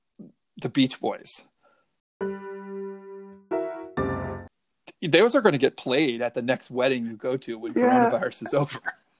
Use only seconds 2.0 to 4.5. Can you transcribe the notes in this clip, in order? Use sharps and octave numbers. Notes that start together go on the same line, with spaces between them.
G3 F#6
E4 F#4 A#4 E5
F#1 C#2 C3 D6 A6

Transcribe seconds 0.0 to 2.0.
the Beach Boys.